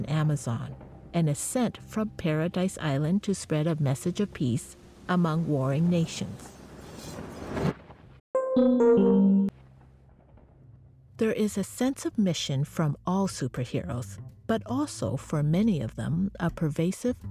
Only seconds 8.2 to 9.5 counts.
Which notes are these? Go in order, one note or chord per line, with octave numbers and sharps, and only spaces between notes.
C5
B3
A#4
G3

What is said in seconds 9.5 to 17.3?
There is a sense of mission from all superheroes, but also for many of them, a pervasive